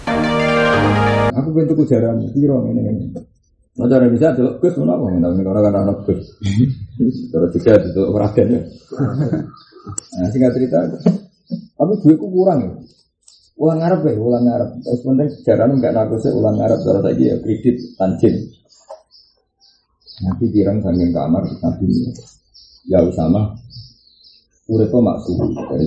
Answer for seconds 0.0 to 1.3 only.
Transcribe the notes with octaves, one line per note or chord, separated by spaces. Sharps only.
D#2 D#3 A#3 D5
D5
F5
G5
C5
A#4
G#1 G#2 D#3 A#3 G#4
G#4
A#4
D5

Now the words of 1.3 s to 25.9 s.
aku pengen tuku jaran piro ini ini Nah, cara bisa delok Gus mana apa? Nah, ini orang kan anak Gus. Terus juga itu peragan ya. Nah, singkat cerita, tapi duitku kurang ya. Ulang Arab ya, ulang Arab. Terus penting sejarah enggak naku sih ulang Arab. Cara tadi ya kredit tanjin. Nanti dirang sambil kamar nanti ya sama. Udah tuh maksud? Dari